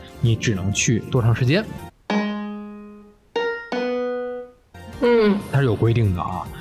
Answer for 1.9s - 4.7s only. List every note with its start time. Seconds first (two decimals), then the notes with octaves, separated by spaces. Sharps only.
2.10 G#3
3.36 A#4
3.72 B3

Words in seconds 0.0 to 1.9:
你只能去多长时间，